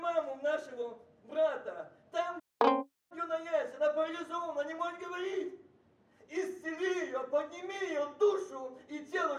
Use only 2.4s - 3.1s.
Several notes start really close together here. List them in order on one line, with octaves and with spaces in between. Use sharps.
A#3 C#4 C4